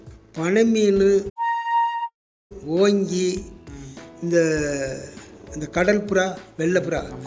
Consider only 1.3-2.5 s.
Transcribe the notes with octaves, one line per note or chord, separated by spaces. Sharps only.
A#5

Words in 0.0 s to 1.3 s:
பனை மீன்